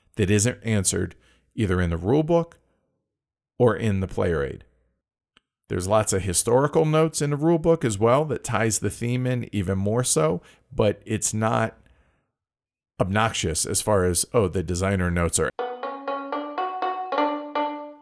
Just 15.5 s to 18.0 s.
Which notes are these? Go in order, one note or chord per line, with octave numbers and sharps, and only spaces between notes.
B3
C#4
C#4
D4
F#4
F#4
C#4
D4
D4